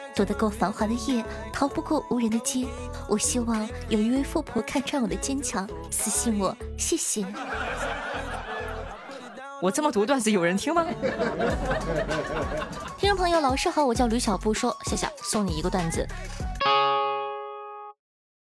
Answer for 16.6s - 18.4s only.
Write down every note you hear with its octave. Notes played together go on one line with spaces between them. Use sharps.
G#4 C#5